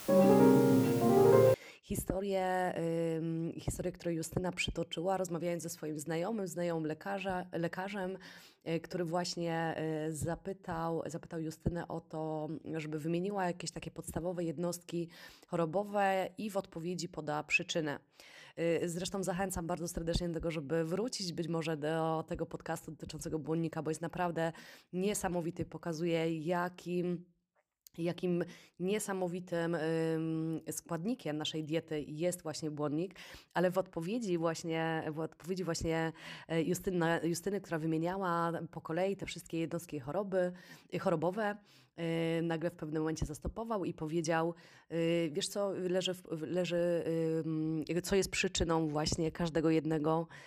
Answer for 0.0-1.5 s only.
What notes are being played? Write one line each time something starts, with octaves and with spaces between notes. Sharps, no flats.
G3 C#5
G4
C3
G#4
C3 A#4
C3
A#2
A#2
A#3 F4
G4
A#2 G#4
A#4
A#2 C5